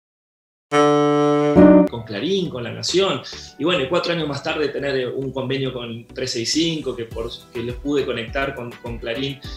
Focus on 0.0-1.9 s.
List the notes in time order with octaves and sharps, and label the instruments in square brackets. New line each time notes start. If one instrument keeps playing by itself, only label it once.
[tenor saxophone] D3
[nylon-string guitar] F#3 D4 D#4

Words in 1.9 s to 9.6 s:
Clarín, con La Nación. Y bueno, cuatro años más tarde tener un convenio con 365, que, por, que les pude conectar con, con Clarín